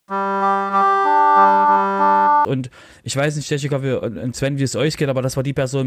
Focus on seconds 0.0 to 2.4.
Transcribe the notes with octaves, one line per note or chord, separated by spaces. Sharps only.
G3
G4
G4
D4
G3
G3
D4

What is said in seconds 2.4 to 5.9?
Und ich weiß nicht, Jessica und Sven, wie es euch geht, aber das war die Person,